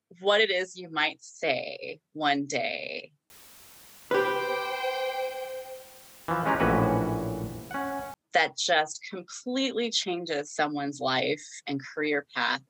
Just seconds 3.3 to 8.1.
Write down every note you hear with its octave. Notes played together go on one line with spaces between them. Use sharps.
G4 B4 C5 G5
E3 F3
G#3 C#4 G4 B4 A#5
A#1 A2 E3 C#4 F#4 B4
C#4 F#5